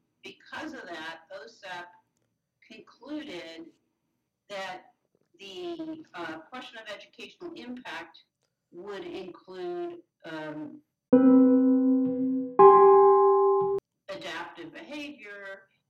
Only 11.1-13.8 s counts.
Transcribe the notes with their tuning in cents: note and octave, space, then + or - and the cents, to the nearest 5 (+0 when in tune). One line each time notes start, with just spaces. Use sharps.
C4 +0 B4 +0
G4 +5 G#5 -5 C6 +0